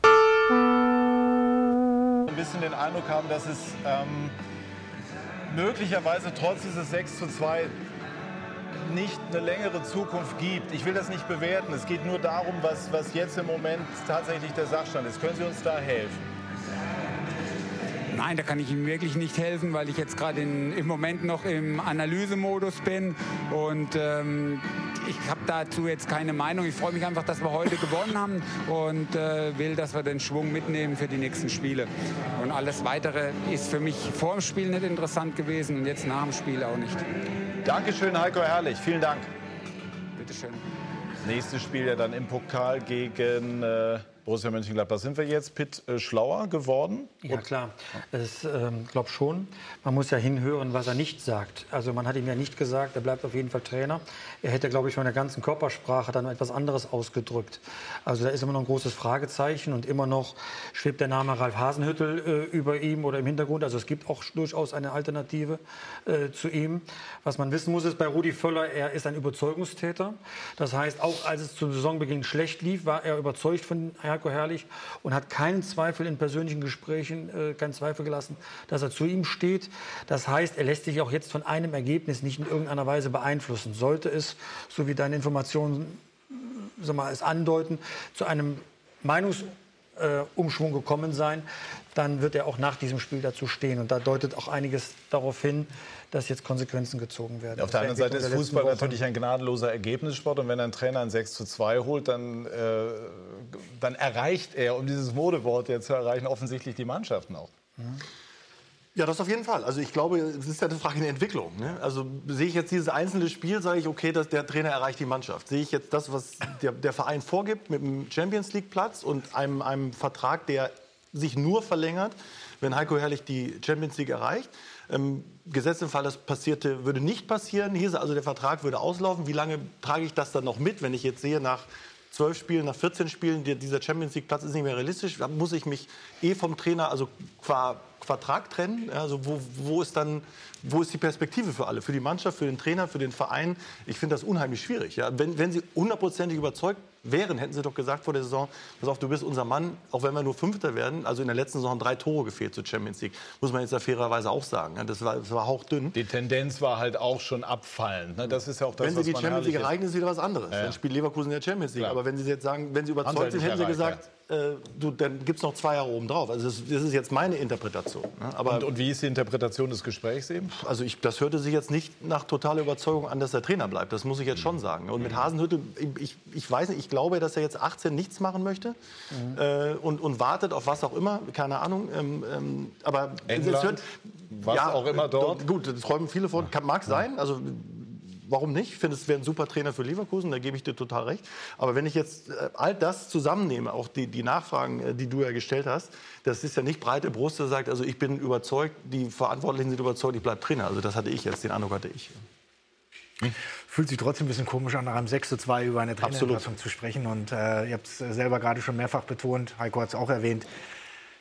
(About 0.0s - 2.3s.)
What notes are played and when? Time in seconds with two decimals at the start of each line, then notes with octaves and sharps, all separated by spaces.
0.04 A4 D6 F6
0.49 B3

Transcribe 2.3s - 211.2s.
ein bisschen den Eindruck haben, dass es ähm, möglicherweise trotz dieses 6 zu 2 nicht eine längere Zukunft gibt. Ich will das nicht bewerten. Es geht nur darum, was, was jetzt im Moment tatsächlich der Sachstand ist. Können Sie uns da helfen? Nein, da kann ich Ihnen wirklich nicht helfen, weil ich jetzt gerade im Moment noch im Analysemodus bin und ähm, ich habe dazu jetzt keine Meinung. Ich freue mich einfach, dass wir heute gewonnen haben und äh, will, dass wir den Schwung mitnehmen für die nächsten Spiele. Und alles Weitere ist für mich vor dem Spiel nicht interessant gewesen und jetzt nach dem Spiel auch nicht. Dankeschön, Heiko Herrlich. Vielen Dank. Bitteschön. Nächstes Spiel ja dann im Pokal gegen äh, Borussia Mönchengladbach. Sind wir jetzt Pitt äh, schlauer geworden? Ja, klar. Ich ähm, glaube schon. Man muss ja hinhören, was er nicht sagt. Also man hat ihm ja nicht gesagt, er bleibt auf jeden Fall Trainer. Er hätte, glaube ich, von der ganzen Körpersprache dann etwas anderes ausgedrückt. Also da ist immer noch ein großes Fragezeichen und immer noch schwebt der Name Ralf Hasenhüttel äh, über ihm oder im Hintergrund. Also es gibt auch durchaus eine Alternative äh, zu ihm. Was man wissen muss, ist bei Rudi Völler, er ist ein Überzeugungstäter. Das heißt, auch als es zum Saisonbeginn schlecht lief, war er überzeugt von Herrn Heiko Herrlich und hat keinen Zweifel in persönlichen Gesprächen, äh, keinen Zweifel gelassen, dass er zu ihm steht. Das heißt, er lässt sich auch jetzt von einem Ergebnis nicht in irgendeiner Weise beeinflussen. Sollte es, so wie deine Informationen sag mal, es andeuten, zu einem Meinungs äh, Umschwung gekommen sein, dann wird er auch nach diesem Spiel dazu stehen. Und da deutet auch einiges darauf hin, dass jetzt Konsequenzen gezogen werden. Auf der anderen Seite ist Fußball natürlich ein gnadenloser Ergebnissport. Und wenn ein Trainer ein 6 zu 2 holt, dann, äh, dann erreicht er, um dieses Modewort jetzt zu erreichen, offensichtlich die Mannschaften auch. Mhm. Ja, das auf jeden Fall. Also ich glaube, es ist ja eine Frage der Entwicklung. Ne? Also sehe ich jetzt dieses einzelne Spiel, sage ich, okay, dass der Trainer erreicht die Mannschaft. Sehe ich jetzt das, was der, der Verein vorgibt mit dem Champions League Platz und einem, einem Vertrag, der sich nur verlängert, wenn Heiko Herrlich die Champions League erreicht. Ähm, Gesetz im Fall, das passierte, würde nicht passieren. Hier ist also der Vertrag würde auslaufen. Wie lange trage ich das dann noch mit, wenn ich jetzt sehe, nach zwölf Spielen, nach 14 Spielen, dieser Champions League Platz ist nicht mehr realistisch, dann muss ich mich eh vom Trainer, also qua Vertrag trennen? Also wo, wo, ist dann, wo ist die Perspektive für alle? Für die Mannschaft, für den Trainer, für den Verein? Ich finde das unheimlich schwierig. Ja? Wenn, wenn Sie hundertprozentig überzeugt wären, hätten Sie doch gesagt vor der Saison, pass auf, du bist unser Mann, auch wenn wir nur Fünfter werden. Also in der letzten Saison drei Tore gefehlt zur Champions League. Muss man jetzt ja fairerweise auch sagen. Ja? Das, war, das war hauchdünn. Die Tendenz war halt auch schon abfallend. Ne? Das ist ja auch das, Wenn Sie die Champions League erreichen, ist wieder was anderes. Ja, ja. Dann spielt Leverkusen in der Champions League. Klar. Aber wenn Sie jetzt sagen, wenn Sie überzeugt sind, hätten Sie gesagt, äh, du, dann gibt es noch zwei Jahre oben drauf. Also das, das, ist jetzt meine Interpretation. Ne? Aber und, und, wie ist die Interpretation des Gesprächs eben? Also ich, das hörte sich jetzt nicht nach totaler Überzeugung an, dass der Trainer bleibt. Das muss ich jetzt schon sagen. Und mit mhm. Hasenhüttel, ich, ich weiß nicht, ich glaube, dass er jetzt 18 nichts machen möchte mhm. äh, und, und wartet auf was auch immer, keine Ahnung. Ähm, ähm, aber England, hört, was ja, auch immer dort. dort. Gut, das träumen viele von. Kann, mag sein. Also warum nicht? Ich finde, es wäre ein super Trainer für Leverkusen, da gebe ich dir total recht. Aber wenn ich jetzt äh, all das zusammennehme, auch die, die Nachfragen, äh, die du ja gestellt hast, das ist ja nicht breite Brust, der sagt, also ich bin überzeugt, die Verantwortlichen sind überzeugt, ich bleibe Trainer. Also das hatte ich jetzt, den Eindruck hatte ich. Fühlt sich trotzdem ein bisschen komisch an, nach einem 6 zu 2 über eine Trainerentlassung zu sprechen. Und äh, ihr habt es selber gerade schon mehrfach betont, Heiko hat es auch erwähnt.